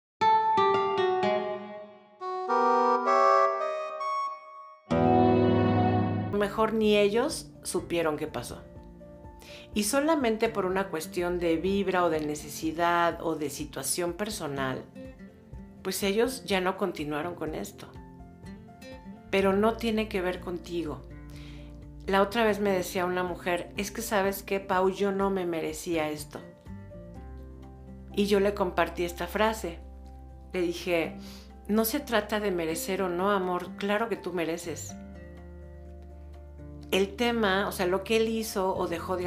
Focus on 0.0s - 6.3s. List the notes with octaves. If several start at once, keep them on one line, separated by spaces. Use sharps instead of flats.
A4
G4
F5
F#4
G#3
F#4
B3 G4 A#4
G4 C#5 E5
D#5
C#6
E2 G#2 F#3 F#4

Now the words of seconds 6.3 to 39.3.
mejor ni ellos supieron qué pasó. Y solamente por una cuestión de vibra o de necesidad o de situación personal, pues ellos ya no continuaron con esto. Pero no tiene que ver contigo. La otra vez me decía una mujer, es que sabes que Pau, yo no me merecía esto. Y yo le compartí esta frase. Le dije, no se trata de merecer o no, amor, claro que tú mereces. El tema, o sea, lo que él hizo o dejó de